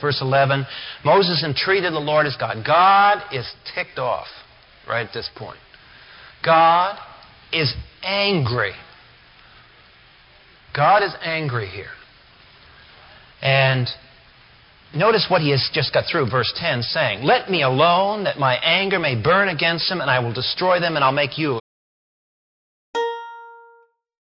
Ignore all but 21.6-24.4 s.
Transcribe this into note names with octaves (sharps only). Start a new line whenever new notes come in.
A#4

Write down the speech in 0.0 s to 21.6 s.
Verse 11. Moses entreated the Lord as God. God is ticked off right at this point. God is angry. God is angry here. And notice what he has just got through, verse 10, saying, Let me alone, that my anger may burn against them, and I will destroy them, and I'll make you